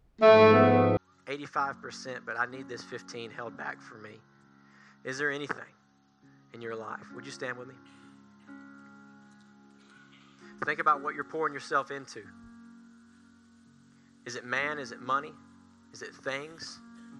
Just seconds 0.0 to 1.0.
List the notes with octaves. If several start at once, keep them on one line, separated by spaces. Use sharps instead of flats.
G#2 F3 A3
B3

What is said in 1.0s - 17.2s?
85%, but I need this 15 held back for me. Is there anything in your life? Would you stand with me? Think about what you're pouring yourself into. Is it man? Is it money? Is it things?